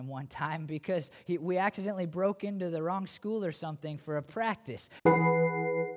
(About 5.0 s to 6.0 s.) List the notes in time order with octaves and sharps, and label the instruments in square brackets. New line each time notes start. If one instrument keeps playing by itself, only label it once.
[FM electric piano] E3 G#4 B4 F#5 C7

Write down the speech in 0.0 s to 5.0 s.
him one time because he, we accidentally broke into the wrong school or something for a practice.